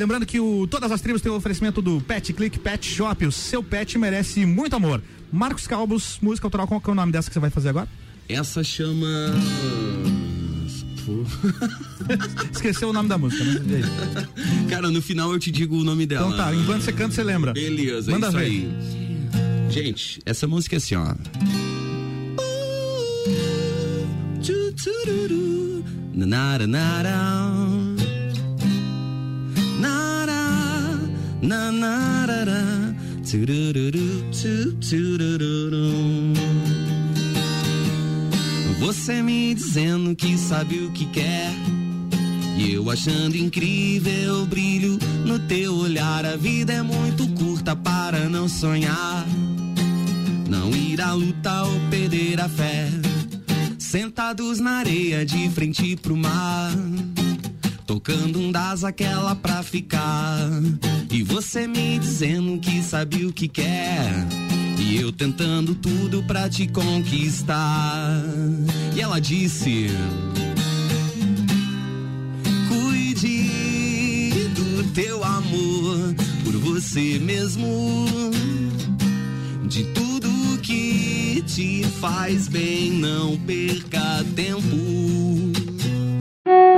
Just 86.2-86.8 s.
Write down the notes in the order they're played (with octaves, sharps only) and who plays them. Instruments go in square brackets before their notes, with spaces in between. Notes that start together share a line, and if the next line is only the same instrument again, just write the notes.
[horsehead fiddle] F#4